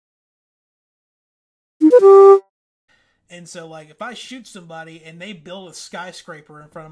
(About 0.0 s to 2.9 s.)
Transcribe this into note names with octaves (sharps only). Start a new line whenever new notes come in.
D#4
B4
G4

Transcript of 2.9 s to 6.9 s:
And so, like, if I shoot somebody and they build a skyscraper in front of